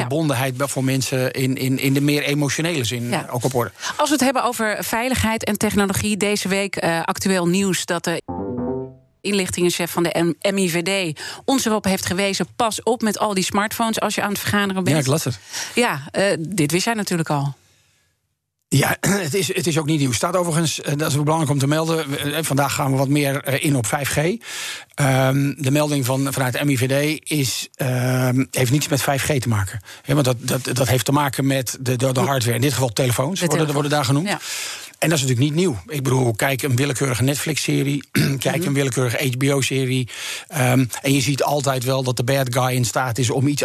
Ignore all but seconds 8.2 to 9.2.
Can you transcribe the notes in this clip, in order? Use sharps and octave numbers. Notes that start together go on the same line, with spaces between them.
F2
G2
B2
E2
C3